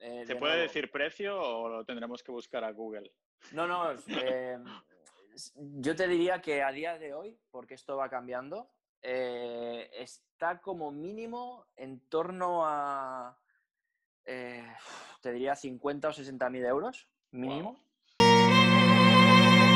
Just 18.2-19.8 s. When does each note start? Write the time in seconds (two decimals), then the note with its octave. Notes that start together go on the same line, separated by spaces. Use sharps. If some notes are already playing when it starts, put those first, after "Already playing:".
Already playing: A#2 F#3 A#4 A#5
18.50 C5 C6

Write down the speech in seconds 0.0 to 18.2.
Eh, ¿Se puede decir precio o lo tendremos que buscar a Google? No, no. yo te diría que a día de hoy, porque esto va cambiando, está como mínimo en torno a. te diría 50 o 60 mil euros, mínimo.